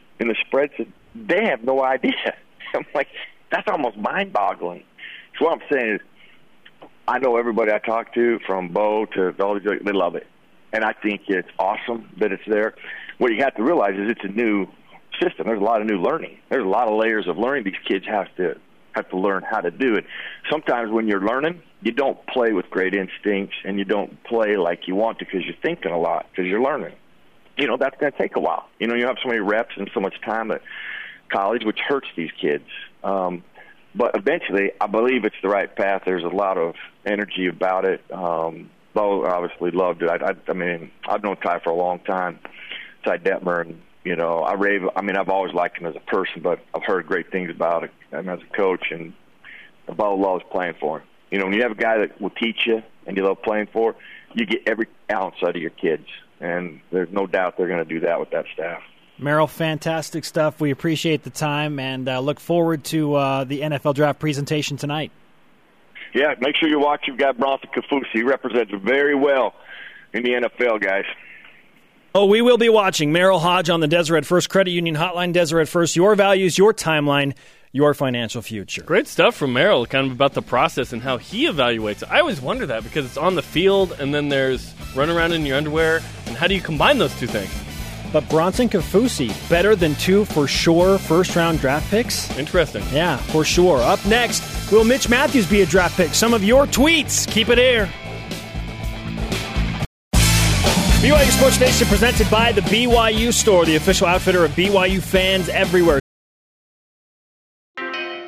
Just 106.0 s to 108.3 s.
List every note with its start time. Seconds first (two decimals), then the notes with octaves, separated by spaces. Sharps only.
107.77 C4 F4 G4
107.94 D#5 F#5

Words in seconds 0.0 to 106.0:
in the spreads, they have no idea. I'm like, that's almost mind boggling. So what I'm saying is, I know everybody I talk to, from Bo to all these, they love it. And I think it's awesome that it's there. What you have to realize is it's a new system. There's a lot of new learning. There's a lot of layers of learning these kids have to have to learn how to do it. Sometimes when you're learning, you don't play with great instincts and you don't play like you want to because you're thinking a lot because you're learning. You know, that's going to take a while. You know, you have so many reps and so much time at college, which hurts these kids. Um, but eventually, I believe it's the right path. There's a lot of energy about it. Um, Bo obviously loved it. I, I, I mean, I've known Ty for a long time, Ty Detmer, and you know, I rave. I mean, I've always liked him as a person, but I've heard great things about him as a coach, and Bo loves playing for him. You know, when you have a guy that will teach you and you love playing for, you get every ounce out of your kids, and there's no doubt they're going to do that with that staff. Merril, fantastic stuff. We appreciate the time and uh, look forward to uh, the NFL draft presentation tonight. Yeah, make sure you watch. You've got Bronson Kaufusi. He represents very well in the NFL, guys. Oh, we will be watching Merril Hoge on the Deseret First Credit Union Hotline. Deseret First, your values, your timeline, your financial future. Great stuff from Merril, kind of about the process and how he evaluates. I always wonder that because it's on the field and then there's run around in your underwear. And how do you combine those two things? but Bronson Kaufusi better than two for sure first round draft picks. Interesting. Yeah, for sure. Up next, will Mitch Matthews be a draft pick? Some of your tweets. Keep it here. BYU Sports Nation presented by the BYU Store, the official outfitter of BYU fans everywhere.